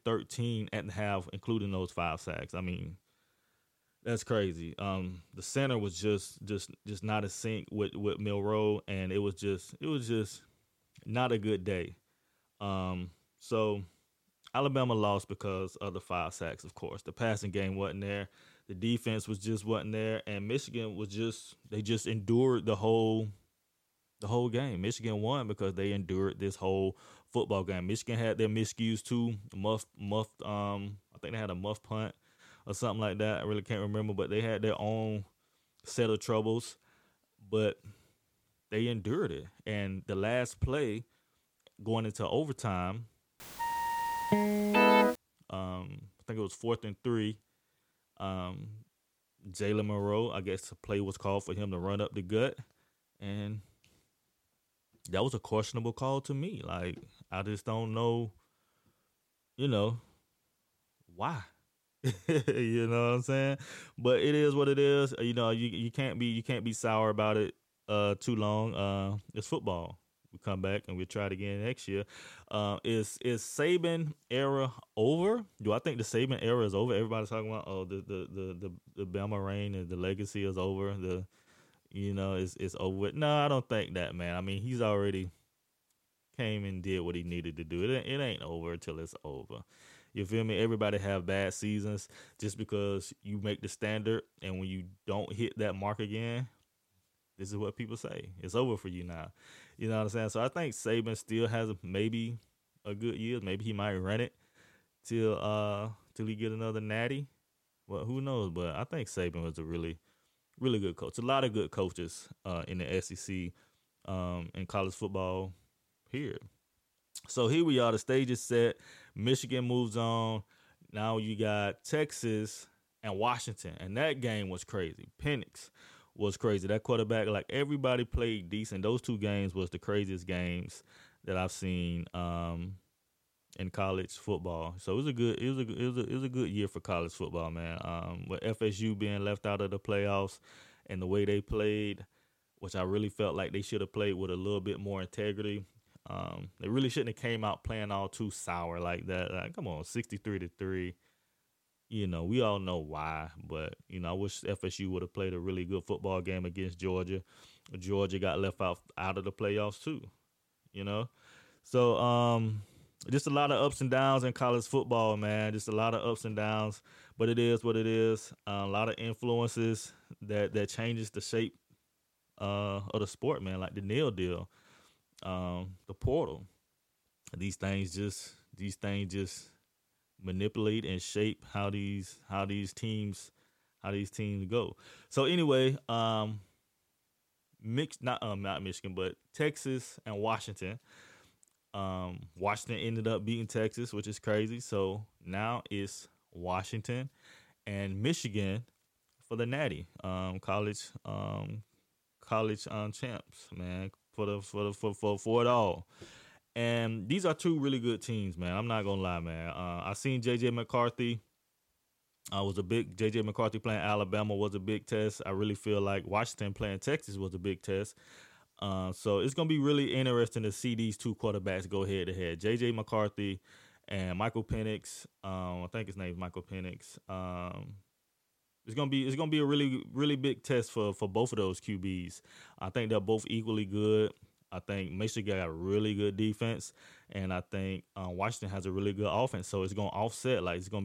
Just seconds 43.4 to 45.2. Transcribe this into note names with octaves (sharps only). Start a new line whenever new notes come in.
A#5
G#3
B3 E4 A4 B4 D#5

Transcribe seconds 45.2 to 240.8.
um, I think it was fourth and three. Um, Jalen Milroe, I guess the play was called for him to run up the gut, and that was a questionable call to me. Like I just don't know, you know, why. you know what I'm saying? But it is what it is. You know, you you can't be you can't be sour about it uh too long. Uh it's football. We come back and we'll try it again next year. Uh is is Saban era over? Do I think the Saban era is over? Everybody's talking about oh the the the the, the Bama reign and the legacy is over. The you know, it's it's over. No, I don't think that, man. I mean, he's already came and did what he needed to do. It, it ain't over until it's over. You feel me? Everybody have bad seasons just because you make the standard and when you don't hit that mark again, this is what people say. It's over for you now. You know what I'm saying? So I think Saban still has maybe a good year. Maybe he might run it till uh till he get another natty. Well, who knows? But I think Saban was a really, really good coach. A lot of good coaches uh, in the SEC um, in college football here. So here we are. The stage is set. Michigan moves on. Now you got Texas and Washington, and that game was crazy. Penix was crazy. That quarterback, like everybody played decent. Those two games was the craziest games that I've seen um, in college football. So it was a good, it was a, it was a, it was a good year for college football, man. Um, with FSU being left out of the playoffs and the way they played, which I really felt like they should have played with a little bit more integrity. Um, they really shouldn't have came out playing all too sour like that. Like, come on, sixty three to three. You know, we all know why, but you know, I wish FSU would have played a really good football game against Georgia. Georgia got left out out of the playoffs too. You know, so um, just a lot of ups and downs in college football, man. Just a lot of ups and downs, but it is what it is. Uh, a lot of influences that that changes the shape uh, of the sport, man. Like the NIL deal, um, the portal. These things just these things just manipulate and shape how these how these teams how these teams go. So anyway, um, mix not um not Michigan, but Texas and Washington um, Washington ended up beating Texas, which is crazy. So now it's Washington and Michigan for the Natty um, college um, college um, champs, man, for the for the for, for for it all. And these are two really good teams, man. I'm not gonna lie, man. Uh, I seen JJ McCarthy. I was a big JJ McCarthy playing Alabama was a big test. I really feel like Washington playing Texas was a big test. Uh, so it's to be really interesting to see these two quarterbacks go head to head. JJ McCarthy and Michael Penix. Um, I think his name is Michael Penix. Um, it's gonna be it's gonna be a really really big test for for both of those QBs. I think they're both equally good. I think Michigan got a really good defense, and I think uh, Washington has a really good offense. So it's gonna offset. Like it's gonna